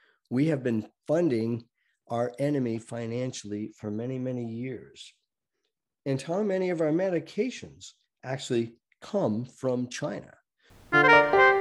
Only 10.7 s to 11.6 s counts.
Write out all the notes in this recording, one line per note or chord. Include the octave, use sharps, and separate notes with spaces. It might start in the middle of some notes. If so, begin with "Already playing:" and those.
D3 F4
C5
A#4 D5
G4 C5